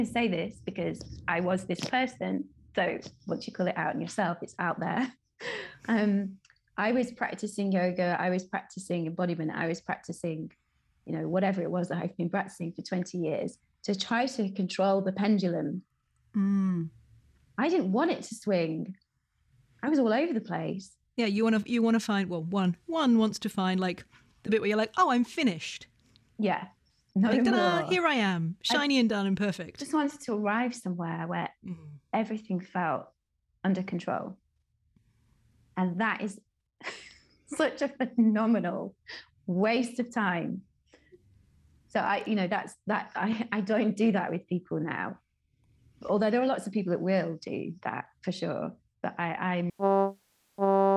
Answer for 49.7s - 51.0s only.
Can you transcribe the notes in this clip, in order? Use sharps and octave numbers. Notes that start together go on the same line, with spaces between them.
G3
G3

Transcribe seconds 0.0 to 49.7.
say this because I was this person. So once you call it out in yourself, it's out there. Um, I was practicing yoga, I was practicing embodiment, I was practicing, you know, whatever it was that I've been practicing for 20 years to try to control the pendulum. Mm. I didn't want it to swing. I was all over the place. Yeah, you want to you want to find well one one wants to find like the bit where you're like oh I'm finished. Yeah. No like more. here I am, shiny and done and perfect. just wanted to arrive somewhere where Mm. everything felt under control. And that is such a phenomenal waste of time. So I, you know, that's that I, I don't do that with people now. Although there are lots of people that will do that for sure. But I, I'm